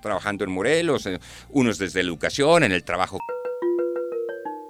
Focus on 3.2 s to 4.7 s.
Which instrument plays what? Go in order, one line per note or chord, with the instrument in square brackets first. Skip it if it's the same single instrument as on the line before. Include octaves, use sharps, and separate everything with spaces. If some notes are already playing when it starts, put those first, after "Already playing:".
Already playing: [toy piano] A#5
B4
B4
F4
B4
B4
A#4
C#5
D#4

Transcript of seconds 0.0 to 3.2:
trabajando en Morelos, eh, unos desde la educación, en el trabajo